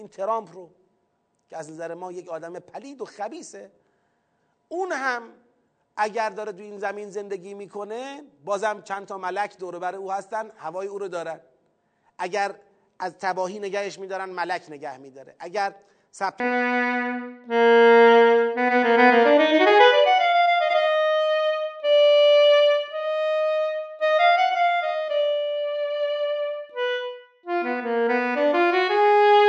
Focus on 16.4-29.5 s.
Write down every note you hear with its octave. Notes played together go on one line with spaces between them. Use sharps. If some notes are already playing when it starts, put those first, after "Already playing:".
Already playing: B3
A#3
B3
B3
A#3
B3
A#3
D4
D#4
D#4
F#4
G#4
B4
D5
F#5
F5
F5
F5
D#5
F5
D#5
D5
D#5
D#5
F5
F#5
F#5
F5
D#5
D5
B4
F4
B3
A#3
B3
D4
F4
F#4
G#4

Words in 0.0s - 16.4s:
این ترامپ رو که از نظر ما یک آدم پلید و خبیسه اون هم اگر داره تو این زمین زندگی می‌کنه بازم چند تا ملک دور بر او هستن هوای او رو دارن. اگر از تباهی نگهش میدارن ملک نگه میداره. اگر ثبت